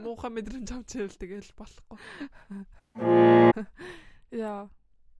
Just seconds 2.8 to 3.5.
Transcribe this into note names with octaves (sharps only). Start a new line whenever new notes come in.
A#2 F3 G#3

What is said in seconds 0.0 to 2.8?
Муухай мэдрэмж авч байвал тэгэл болохгүй.